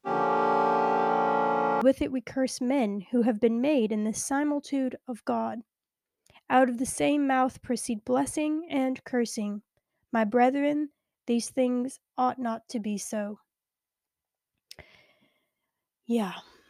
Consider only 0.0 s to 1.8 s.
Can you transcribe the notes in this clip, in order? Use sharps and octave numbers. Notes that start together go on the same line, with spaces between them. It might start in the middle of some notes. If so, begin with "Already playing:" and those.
D3 F3 A#3 C#4 G4